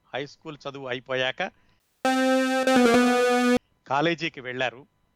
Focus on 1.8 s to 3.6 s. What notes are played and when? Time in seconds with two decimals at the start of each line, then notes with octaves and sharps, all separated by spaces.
2.05 C4
2.67 C4
2.76 B3
2.85 A#3
2.94 B3